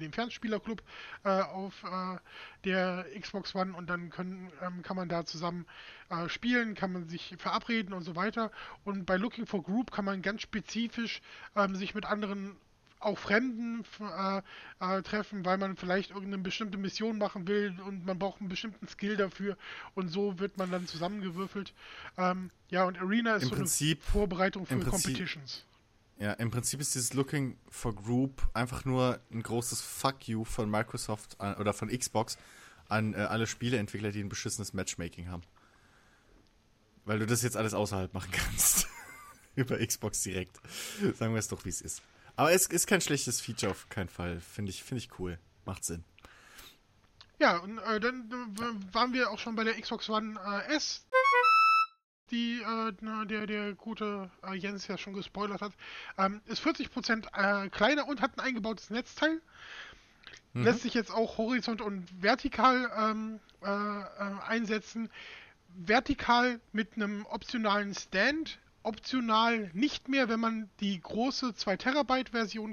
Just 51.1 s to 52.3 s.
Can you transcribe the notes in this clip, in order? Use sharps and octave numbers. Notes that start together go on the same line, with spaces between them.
C5
C#6
B4
E6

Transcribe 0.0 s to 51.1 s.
den Fernspieler Club äh, auf der Xbox One und dann können, ähm, kann man da zusammen spielen, kann man sich verabreden und so weiter. Und bei Looking for Group kann man ganz spezifisch ähm, sich mit anderen auch Fremden äh, äh, treffen, weil man vielleicht irgendeine bestimmte Mission machen will und man braucht einen bestimmten Skill dafür und so wird man dann zusammengewürfelt. Ähm, ja, und Arena ist Im so Prinzip, eine Vorbereitung für Prinzip, Competitions. Ja, im Prinzip ist dieses Looking for Group einfach nur ein großes Fuck you von Microsoft an, oder von Xbox an äh, alle Spieleentwickler, die ein beschissenes Matchmaking haben. Weil du das jetzt alles außerhalb machen kannst. Über Xbox direkt. Sagen wir es doch, wie es ist. Aber es ist kein schlechtes Feature auf keinen Fall. Finde ich, find ich cool. Macht Sinn. Ja, und äh, dann äh, waren wir auch schon bei der Xbox One äh, S,